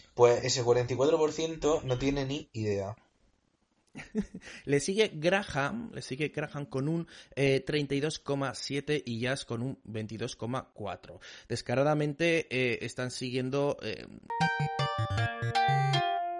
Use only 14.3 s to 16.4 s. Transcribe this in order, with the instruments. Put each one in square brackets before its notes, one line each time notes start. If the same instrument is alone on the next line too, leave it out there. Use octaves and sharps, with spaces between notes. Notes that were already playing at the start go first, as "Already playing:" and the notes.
Already playing: [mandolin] A#4
[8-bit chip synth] E3 [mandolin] G5
[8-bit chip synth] D3
[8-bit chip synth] C#3 [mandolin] D5
[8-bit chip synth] A2
G2
[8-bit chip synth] A2 [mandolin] A#3
[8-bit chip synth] A#2
[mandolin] G4
[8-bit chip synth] C#3
[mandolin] F4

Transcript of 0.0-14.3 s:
Pues ese 44% no tiene ni idea. Le sigue Graham, le sigue Graham con un eh, 32,7 y Jazz con un 22,4. Descaradamente eh, están siguiendo, eh,